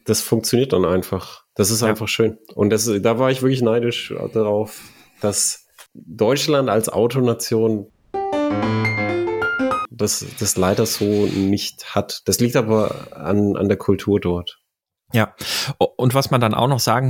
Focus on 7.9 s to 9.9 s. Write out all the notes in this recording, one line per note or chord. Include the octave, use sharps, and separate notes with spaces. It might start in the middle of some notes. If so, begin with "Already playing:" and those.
G4
D4
G#2
A2
C7
G#2
F4
A4
F6
C4
D#6